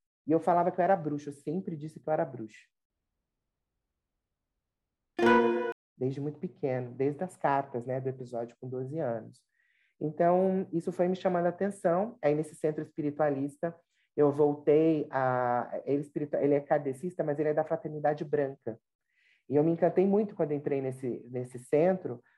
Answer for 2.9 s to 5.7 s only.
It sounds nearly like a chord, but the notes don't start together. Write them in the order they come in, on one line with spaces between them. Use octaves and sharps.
F4 A#3 B4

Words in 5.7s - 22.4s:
desde muito pequeno, desde as cartas, né, do episódio com 12 anos. Então, isso foi me chamando a atenção. Aí, nesse centro espiritualista, eu voltei a. Ele, ele é kardecista, mas ele é da Fraternidade Branca. E eu me encantei muito quando entrei nesse, nesse centro,